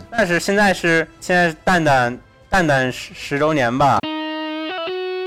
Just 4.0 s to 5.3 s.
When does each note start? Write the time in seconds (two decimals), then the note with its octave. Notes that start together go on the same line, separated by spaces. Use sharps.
4.04 D#4
4.69 F#4
4.78 E4
4.87 F#4